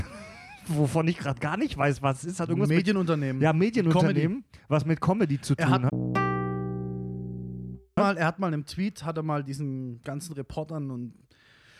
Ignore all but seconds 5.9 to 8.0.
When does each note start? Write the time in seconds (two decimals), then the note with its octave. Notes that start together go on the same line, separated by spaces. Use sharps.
5.92 B1
6.15 G4